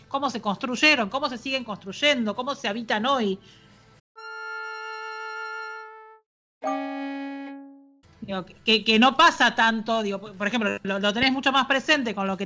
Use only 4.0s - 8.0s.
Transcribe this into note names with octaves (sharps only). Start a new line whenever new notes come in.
A4 F6
C#4 D#5 G5 D6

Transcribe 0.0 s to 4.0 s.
¿Cómo se construyeron? ¿Cómo se siguen construyendo? ¿Cómo se habitan hoy?